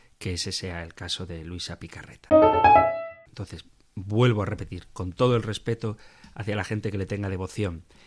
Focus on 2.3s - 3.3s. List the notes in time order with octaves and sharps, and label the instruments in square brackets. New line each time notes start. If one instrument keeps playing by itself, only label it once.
[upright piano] D#4
A4
A4
G#5
E5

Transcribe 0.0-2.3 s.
que ese sea el caso de Luisa Picarreta.